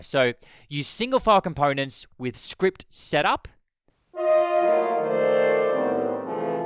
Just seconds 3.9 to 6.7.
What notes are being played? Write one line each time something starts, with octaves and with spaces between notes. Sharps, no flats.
F4 D#5
F#3 A3 A#3 E4 F4
D#3 F3 A3 C5 D5
A2 D#3 G3 B3 C4
C3 E3 F3 A3 F4 G#4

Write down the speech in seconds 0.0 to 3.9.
So use single file components with script setup